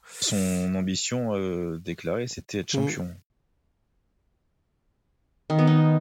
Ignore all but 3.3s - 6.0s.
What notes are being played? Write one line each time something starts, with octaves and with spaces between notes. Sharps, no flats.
D#3
B3
D#4